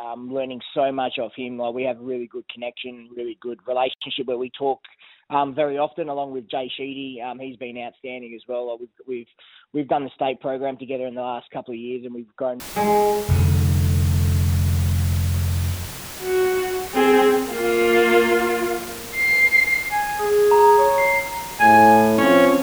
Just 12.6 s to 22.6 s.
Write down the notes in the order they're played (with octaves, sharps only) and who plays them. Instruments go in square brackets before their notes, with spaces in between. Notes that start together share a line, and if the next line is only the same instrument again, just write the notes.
[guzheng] G#3
[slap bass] F1 D3
[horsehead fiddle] F#4
C4 G#4
[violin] A#3 F4
C7
[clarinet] G#5
G#4
[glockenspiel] A#5
[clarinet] C#5
[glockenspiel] C7
[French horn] A2 [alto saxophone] G#5
[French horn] F3 [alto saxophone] C4 [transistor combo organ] C#4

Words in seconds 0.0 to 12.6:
Um, learning so much of him. Like, we have a really good connection, really good relationship where we talk um, very often, along with Jay Sheedy. Um, he's been outstanding as well. We've, we've we've done the state program together in the last couple of years, and we've grown